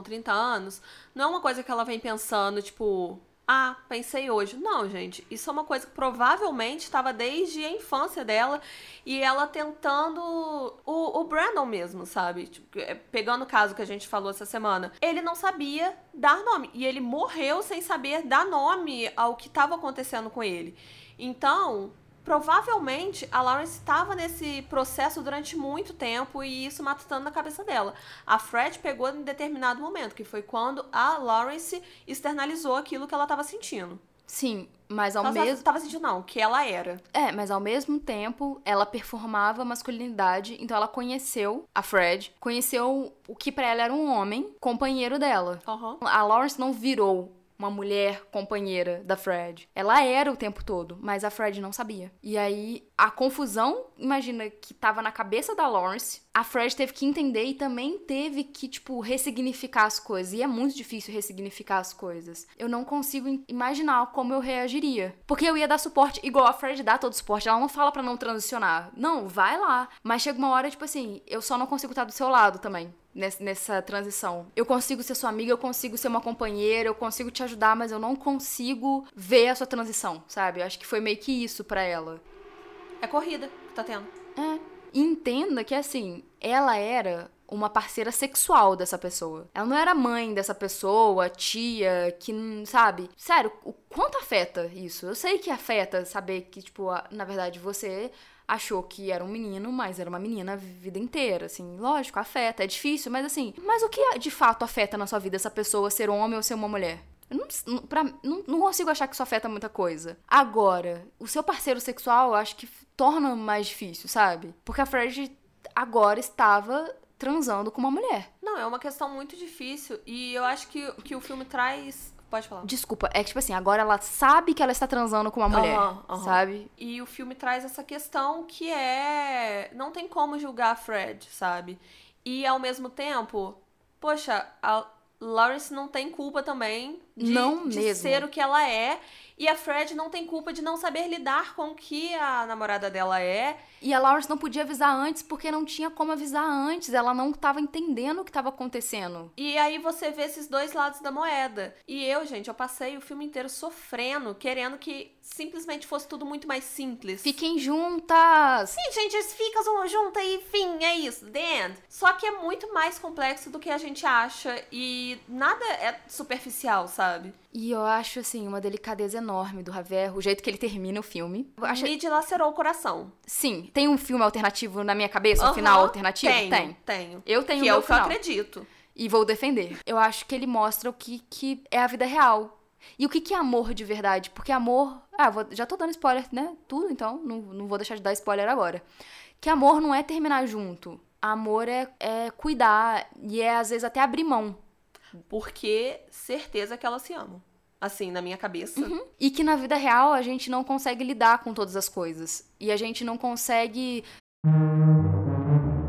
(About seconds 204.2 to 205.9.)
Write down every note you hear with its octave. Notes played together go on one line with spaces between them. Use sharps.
D#3
G2
C#3
D3
D#2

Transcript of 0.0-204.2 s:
30 anos, não é uma coisa que ela vem pensando, tipo, ah, pensei hoje. Não, gente, isso é uma coisa que provavelmente estava desde a infância dela e ela tentando. O, o Brandon mesmo, sabe? Tipo, é, pegando o caso que a gente falou essa semana. Ele não sabia dar nome e ele morreu sem saber dar nome ao que estava acontecendo com ele. Então, provavelmente a Lawrence estava nesse processo durante muito tempo e isso matutando na cabeça dela. A Fred pegou em determinado momento, que foi quando a Lawrence externalizou aquilo que ela estava sentindo. Sim, mas ao ela mesmo estava sentindo não, que ela era. É, mas ao mesmo tempo ela performava masculinidade, então ela conheceu a Fred, conheceu o que para ela era um homem, companheiro dela. Uhum. A Lawrence não virou uma mulher companheira da Fred. Ela era o tempo todo, mas a Fred não sabia. E aí a confusão, imagina que tava na cabeça da Lawrence, a Fred teve que entender e também teve que, tipo, ressignificar as coisas. E é muito difícil ressignificar as coisas. Eu não consigo imaginar como eu reagiria. Porque eu ia dar suporte igual a Fred dá todo suporte. Ela não fala para não transicionar. Não, vai lá. Mas chega uma hora, tipo assim, eu só não consigo estar do seu lado também nessa transição. Eu consigo ser sua amiga, eu consigo ser uma companheira, eu consigo te ajudar, mas eu não consigo ver a sua transição, sabe? Eu acho que foi meio que isso para ela. É corrida que tá tendo. É. E entenda que assim, ela era uma parceira sexual dessa pessoa. Ela não era mãe dessa pessoa, tia, que, sabe? Sério, o quanto afeta isso? Eu sei que afeta saber que, tipo, na verdade você achou que era um menino, mas era uma menina a vida inteira, assim. Lógico, afeta, é difícil, mas assim, mas o que de fato afeta na sua vida essa pessoa ser um homem ou ser uma mulher? Eu não, pra, não, não consigo achar que isso afeta muita coisa. Agora, o seu parceiro sexual, eu acho que torna mais difícil, sabe? Porque a Fred agora estava transando com uma mulher. Não, é uma questão muito difícil. E eu acho que, que o filme traz Pode falar. Desculpa, é que, tipo assim, agora ela sabe que ela está transando com uma mulher, uhum, uhum. sabe? E o filme traz essa questão que é. Não tem como julgar a Fred, sabe? E ao mesmo tempo, poxa, a Lawrence não tem culpa também de, Não de ser o que ela é. E a Fred não tem culpa de não saber lidar com o que a namorada dela é. E a Lawrence não podia avisar antes porque não tinha como avisar antes. Ela não tava entendendo o que tava acontecendo. E aí você vê esses dois lados da moeda. E eu, gente, eu passei o filme inteiro sofrendo, querendo que simplesmente fosse tudo muito mais simples. Fiquem juntas! Sim, gente, eles ficam juntos e fim, é isso, the end. Só que é muito mais complexo do que a gente acha e nada é superficial, sabe? E eu acho, assim, uma delicadeza enorme do Javier, o jeito que ele termina o filme. Eu acho... Me dilacerou o coração. Sim, tem um filme alternativo na minha cabeça, um Aham, final alternativo? Tenho, Tem. tenho. Eu tenho que o é meu o que eu final. acredito. E vou defender. Eu acho que ele mostra o que, que é a vida real. E o que, que é amor de verdade? Porque amor. Ah, vou- já tô dando spoiler, né? Tudo, então. Não, não vou deixar de dar spoiler agora. Que amor não é terminar junto. Amor é, é cuidar. E é, às vezes, até abrir mão. Porque certeza que elas se amam. Assim, na minha cabeça. E que na vida real a gente não consegue lidar com todas as coisas. E a gente não consegue